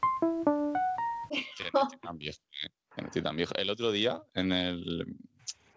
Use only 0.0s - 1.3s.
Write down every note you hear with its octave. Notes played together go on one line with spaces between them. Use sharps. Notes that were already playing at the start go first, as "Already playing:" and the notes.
C6
E4
D4
F#5
A#5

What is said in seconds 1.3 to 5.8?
Que no estoy tan viejo, eh, que no estoy tan viejo. El otro día, en el.